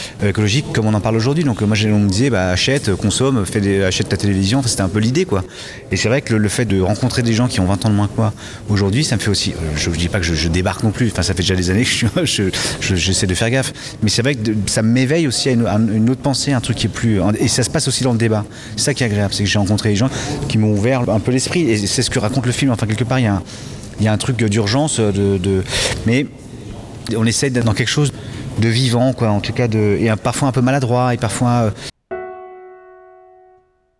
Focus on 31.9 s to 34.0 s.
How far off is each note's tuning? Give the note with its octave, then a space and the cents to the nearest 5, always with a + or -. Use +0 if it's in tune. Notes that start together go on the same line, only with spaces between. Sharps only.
F#4 +0 E5 +0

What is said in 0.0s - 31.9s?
euh, écologique comme on en parle aujourd'hui. Donc moi on me disait bah, achète consomme achète ta télévision. Enfin, c'était un peu l'idée quoi. Et c'est vrai que le, fait de rencontrer des gens qui ont 20 ans de moins que moi aujourd'hui ça me fait aussi je, je dis pas que je, je, débarque non plus. Enfin ça fait déjà des années que je j'essaie de faire gaffe. Mais c'est vrai que ça m'éveille aussi à une, autre pensée un truc qui est plus et ça se passe aussi dans le débat. C'est ça qui est agréable c'est que j'ai rencontré des gens qui m'ont ouvert un peu l'esprit. Et c'est ce que raconte le film. Enfin quelque part il y a un, truc d'urgence de, de mais on essaie d'être dans quelque chose de vivant quoi en tout cas de et parfois un peu maladroit et parfois euh,